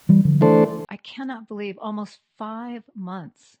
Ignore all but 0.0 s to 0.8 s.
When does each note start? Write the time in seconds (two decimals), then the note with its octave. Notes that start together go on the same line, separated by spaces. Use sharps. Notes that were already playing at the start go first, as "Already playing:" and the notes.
0.09 E3 G3
0.25 D3 F3
0.41 E3 A3 D4 A4 C5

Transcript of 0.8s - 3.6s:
I cannot believe almost five months